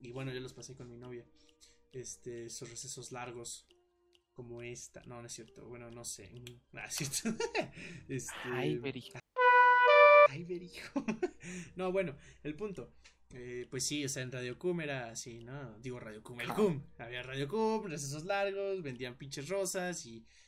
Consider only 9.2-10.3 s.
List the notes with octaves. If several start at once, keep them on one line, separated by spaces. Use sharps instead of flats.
B4
D5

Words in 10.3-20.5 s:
Ay, berijo. no, bueno, el punto. Eh, pues sí, o sea, en Radio Cum era así, ¿no? Digo Radio Cum, el Cum. Había Radio Cum, recesos largos, vendían pinches rosas y,